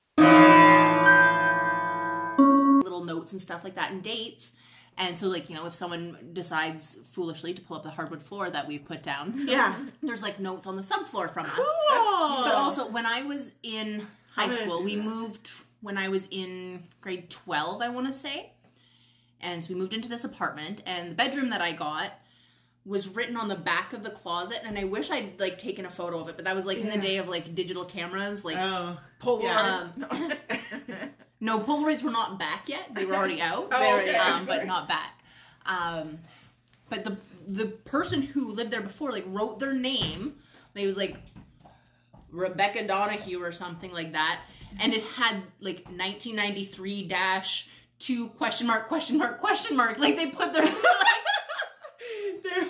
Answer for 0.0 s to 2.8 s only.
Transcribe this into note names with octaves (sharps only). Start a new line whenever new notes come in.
A2 E3 F3 D#4
G6
C#4